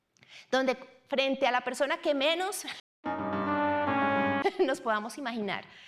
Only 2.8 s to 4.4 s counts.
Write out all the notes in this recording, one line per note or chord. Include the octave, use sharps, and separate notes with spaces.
F#2 D#4
G2
G2
D4
A2 C#4
G#2
G2